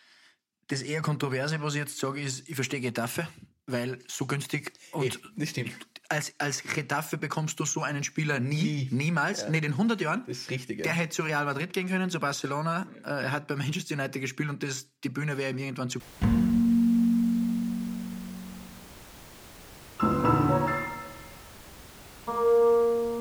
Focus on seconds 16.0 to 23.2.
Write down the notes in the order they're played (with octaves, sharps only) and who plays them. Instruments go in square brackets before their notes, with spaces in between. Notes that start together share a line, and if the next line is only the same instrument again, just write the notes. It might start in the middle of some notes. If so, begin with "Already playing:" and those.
[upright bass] F#3 A#3
[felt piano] G1 D2 E4 C6 E6
E2 A#2 D3 D#3 B5 E6
C#5 A#5
E6 A6 C7
[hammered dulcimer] A#3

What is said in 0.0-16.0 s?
das eher Kontroverse, was ich jetzt sage, ist, ich verstehe Getafe, weil so günstig und das stimmt. als, als Getafe bekommst du so einen Spieler nie, niemals, nicht in 100 Jahren. Das ist richtig, ja. Der hätte zu Real Madrid gehen können, zu Barcelona. Äh, er hat bei Manchester United gespielt und das, die Bühne wäre ihm irgendwann zu